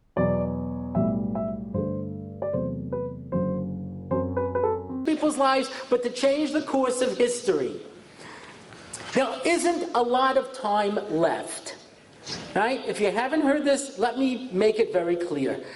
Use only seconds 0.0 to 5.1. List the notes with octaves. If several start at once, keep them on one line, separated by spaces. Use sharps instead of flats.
E2 B2 F#3 B3 D5
B1 A2 G3 B3 E5
E5
G2 D3 A3 C5
D5
E2 C3 F#3 A3 C5
B4
F#1 F#2 D3 F#3 C5
F#2 F#3 C4 C5
B4
B4
A4
C4